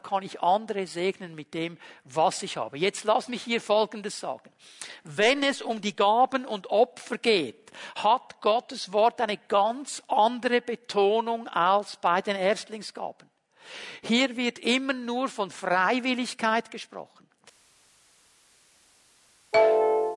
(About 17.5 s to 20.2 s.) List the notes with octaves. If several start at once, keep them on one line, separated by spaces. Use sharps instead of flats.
G2 F4 A4 E5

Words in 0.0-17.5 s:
kann ich andere segnen mit dem, was ich habe. Jetzt lass mich hier Folgendes sagen. Wenn es um die Gaben und Opfer geht, hat Gottes Wort eine ganz andere Betonung als bei den Erstlingsgaben. Hier wird immer nur von Freiwilligkeit gesprochen.